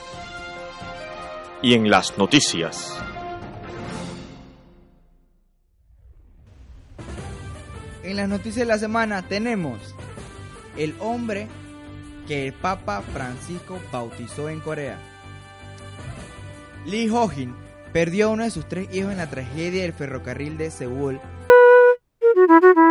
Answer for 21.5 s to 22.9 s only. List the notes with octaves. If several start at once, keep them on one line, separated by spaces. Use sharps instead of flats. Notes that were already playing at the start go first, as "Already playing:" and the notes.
Already playing: B4
A#4
F#4
E4
F#4
E4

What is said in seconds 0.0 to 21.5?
Y en las noticias. En las noticias de la semana tenemos el hombre que el Papa Francisco bautizó en Corea. Lee Ho-jin perdió a uno de sus tres hijos en la tragedia del ferrocarril de Seúl,